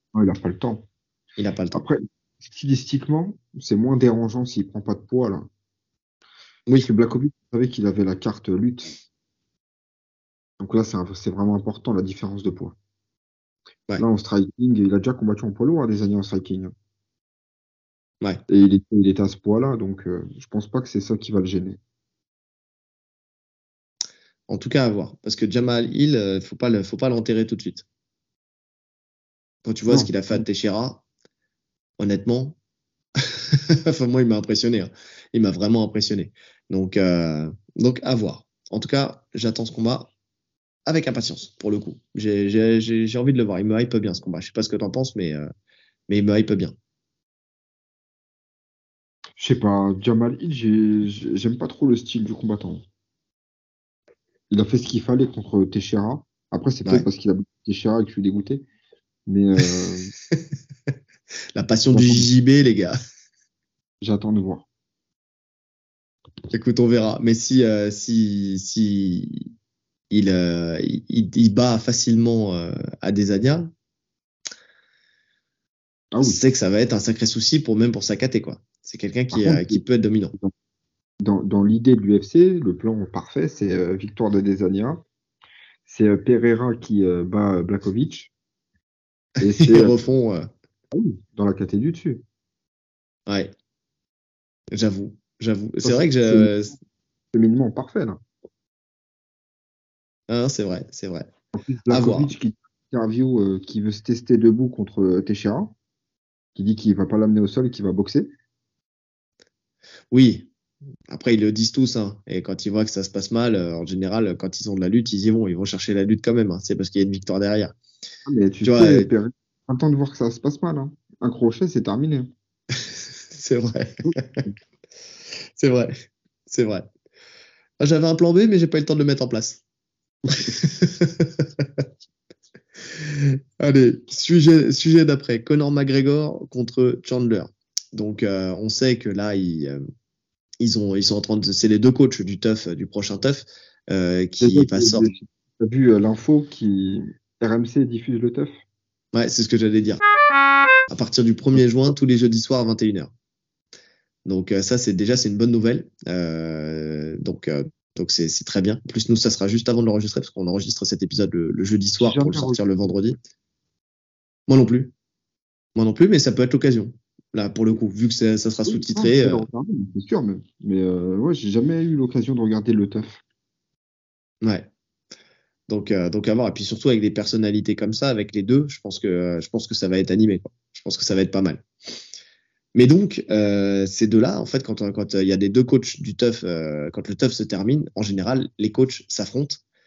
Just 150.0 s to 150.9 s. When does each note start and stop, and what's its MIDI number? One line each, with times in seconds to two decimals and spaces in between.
150.02 150.12 68
150.16 150.28 74
150.31 150.65 61
150.66 150.80 72